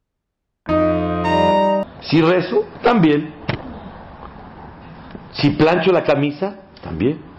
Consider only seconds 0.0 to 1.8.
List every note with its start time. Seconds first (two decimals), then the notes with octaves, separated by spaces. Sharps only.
0.69 F2 D#4
1.24 G3 D#4 A#5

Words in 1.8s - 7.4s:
Si rezo, también. Si plancho la camisa, también.